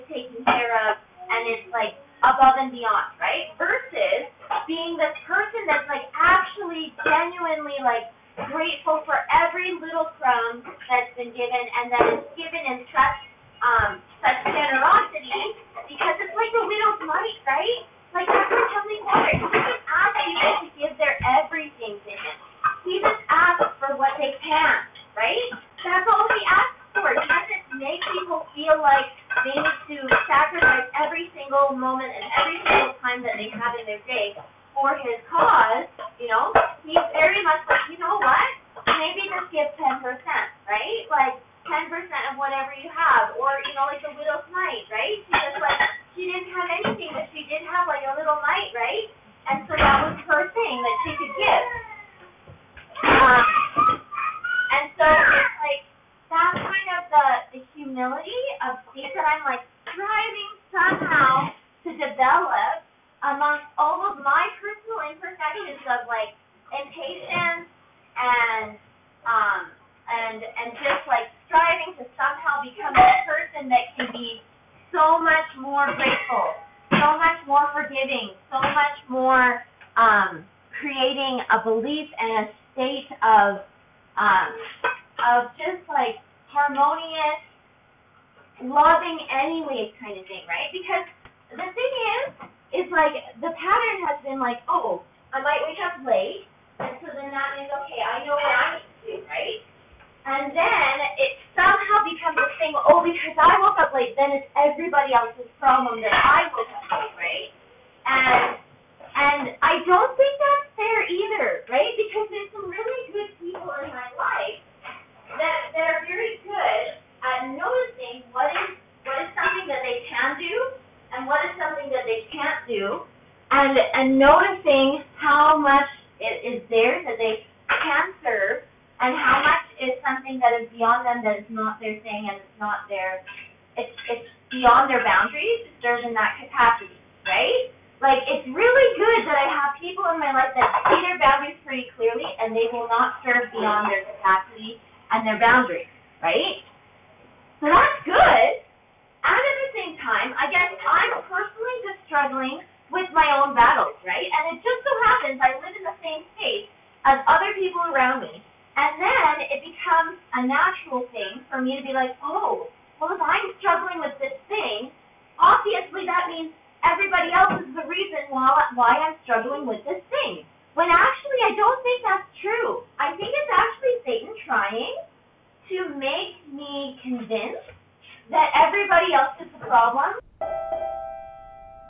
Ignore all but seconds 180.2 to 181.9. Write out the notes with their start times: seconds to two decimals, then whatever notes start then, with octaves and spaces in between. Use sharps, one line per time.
180.41 E5 G5
180.72 E5 G5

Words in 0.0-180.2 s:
taken care of and it's like above and beyond, right? Versus being this person that's like actually genuinely like grateful for every little crumb that's been given and that is given in such um such generosity because it's like the widow's mite, right? Like that's like Heavenly Father. He doesn't ask people to give their everything to him. He just asks for what they can, right? That's all he asks for. He doesn't make people feel like they need to sacrifice every single moment and every single time that they have in their day for his cause, you know, he's very much like, you know what? Maybe just give ten percent, right? Like ten percent of whatever you have, or you know, like the widow's mite, right? She just like she didn't have anything, but she did have like a little mite, right? And so that was her thing that she could give. Um, and so it's like that's kind of the the humility of belief and a state of um of just like harmonious loving anyways kind of thing, right? Because the thing is, is like the pattern has been like, oh, I might wake up late, and so then that means okay, I know what I need to do, right? And then it somehow becomes a thing, oh, because I woke up late, then it's everybody else's problem that I woke up late, right? And and I don't think that's fair either, right? Because there's some really good people in my life that that are very good at noticing what is what is something that they can do and what is something that they can't do, and and noticing how much it is theirs that they can serve, and how much is something that is beyond them that is not their thing and it's not their it's it's beyond their boundaries to serve capacity, right? Like it's really good that I have people in my life that see their boundaries pretty clearly and they will not serve beyond their capacity and their boundaries, right? So that's good. And at the same time, I guess I'm personally just struggling with my own battles, right? And it just so happens I live in the same space as other people around me. And then it becomes a natural thing for me to be like, oh, well, if I'm struggling with this thing, obviously that means everybody else is the reason why, why I'm struggling with this thing. When actually, I don't think that's true. I think it's actually Satan trying to make me convinced that everybody else is the problem